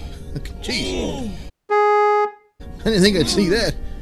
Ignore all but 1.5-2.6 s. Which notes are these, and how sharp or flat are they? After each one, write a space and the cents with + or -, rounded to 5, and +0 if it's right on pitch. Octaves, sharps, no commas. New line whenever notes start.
G#4 +5